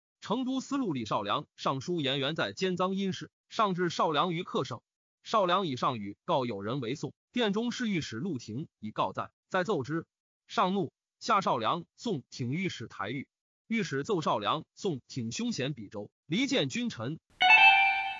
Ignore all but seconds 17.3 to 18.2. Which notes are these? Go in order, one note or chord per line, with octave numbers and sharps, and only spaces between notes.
F#5
A5
G5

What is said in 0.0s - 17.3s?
成都司路李少良上书言元在兼赃阴事，上至少良于客省。少良以上语告有人为宋殿中侍御史陆廷以告在，在奏之。上怒，下少良宋挺御史台狱。御史奏少良宋挺凶险比州，离间君臣。